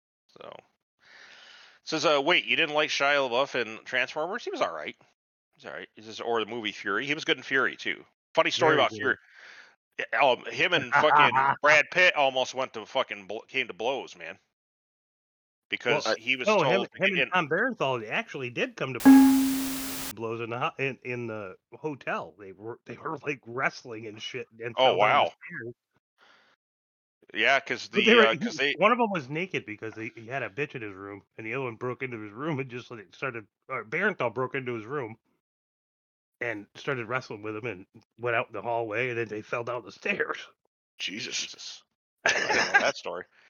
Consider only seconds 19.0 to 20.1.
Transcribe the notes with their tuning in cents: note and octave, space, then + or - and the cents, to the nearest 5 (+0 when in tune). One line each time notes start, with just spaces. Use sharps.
C4 +35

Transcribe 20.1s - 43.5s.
blows in the in, in the hotel. They were they were like wrestling and shit. And Oh, fell down the wow. yeah, because the they were- because he- they one of them was naked because they, he had a bitch in his room, and the other one broke into his room and just like started. Or Bernthal broke into his room and started wrestling with him and went out in the hallway, and then they fell down the stairs. Jesus. Jesus. I didn't know that story.